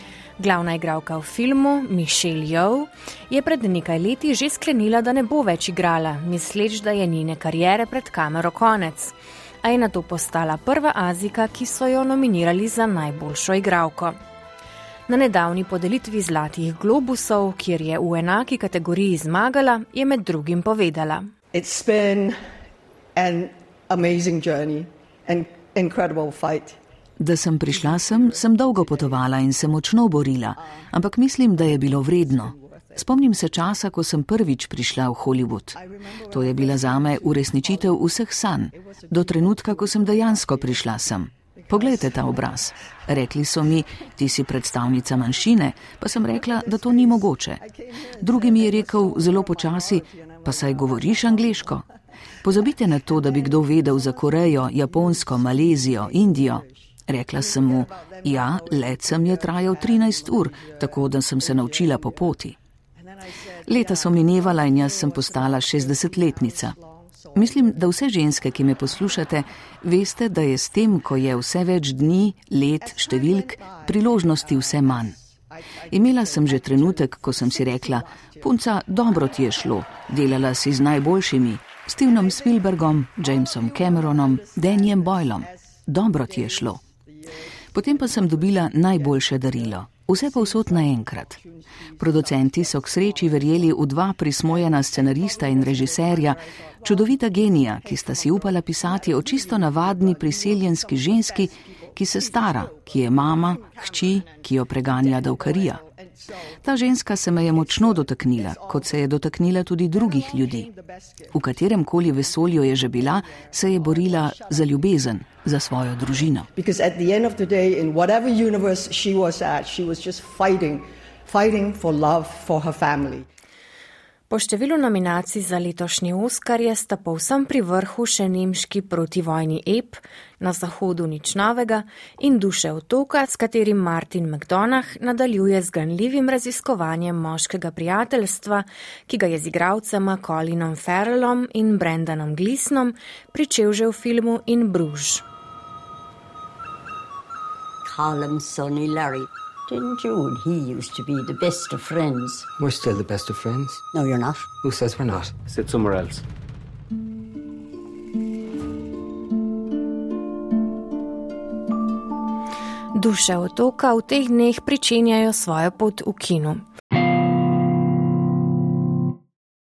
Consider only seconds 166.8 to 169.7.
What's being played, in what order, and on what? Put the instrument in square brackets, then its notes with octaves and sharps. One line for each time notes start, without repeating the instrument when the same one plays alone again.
[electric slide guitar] A2 C#3 F3 B3 F5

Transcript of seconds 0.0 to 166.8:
Glavna igralka v filmu, Michelle Yeoh, je pred nekaj leti že sklenila, da ne bo več igrala, misleč, da je njene karijere pred kamero konec, a je na to postala prva Azika, ki so jo nominirali za najboljšo igralko. Na nedavni podelitvi Zlatih globusov, kjer je v enaki kategoriji zmagala, je med drugim povedala: amazing journey and incredible fight. Da sem prišla sem, sem dolgo potovala in se močno borila, ampak mislim, da je bilo vredno. Spomnim se časa, ko sem prvič prišla v Hollywood. To je bila zame uresničitev vseh sanj, do trenutka, ko sem dejansko prišla sem. Poglejte ta obraz. Rekli so mi, ti si predstavnica manjšine, pa sem rekla, da to ni mogoče. Drugi mi je rekel zelo počasi, pa saj govoriš angliško. Pozabite na to, da bi kdo vedel za Korejo, Japonsko, Malezijo, Indijo. Rekla sem mu, ja, let sem je trajal 13 ur, tako da sem se naučila po poti. Leta so minevala in jaz sem postala 60-letnica. Mislim, da vse ženske, ki me poslušate, veste, da je s tem, ko je vse več dni, let, številk, priložnosti vse manj. Imela sem že trenutek, ko sem si rekla, punca, dobro ti je šlo, delala si z najboljšimi, Stevenom Spielbergom, Jamesom Cameronom, Danjem Boylom. Dobro ti je šlo. Potem pa sem dobila najboljše darilo. Vse pa vsot naenkrat. Producenti so k sreči verjeli v dva prismojena scenarista in režiserja, čudovita genija, ki sta si upala pisati o čisto navadni priseljenski ženski, ki se stara, ki je mama, hči, ki jo preganja davkarija. Ta ženska se me je močno dotaknila, kot se je dotaknila tudi drugih ljudi. V katerem koli vesolju je že bila, se je borila za ljubezen, za svojo družino. Fighting for love for her family. Po številu nominacij za letošnji Oskarje sta povsem pri vrhu še nemški protivojni ep na zahodu nič novega in duše otoka, s katerim Martin McDonagh nadaljuje z ganljivim raziskovanjem moškega prijateljstva, ki ga je z igralcema Colinom Farrellom in Brendanom Glisnom pričel že v filmu In Bruž. Harlem Sonny Larry. And he used to be the best of friends? We're still the best of friends. No, you're not. Who says we're not? Sit somewhere else. Duše otoka v teh dneh pričenjajo svojo pot v kinu.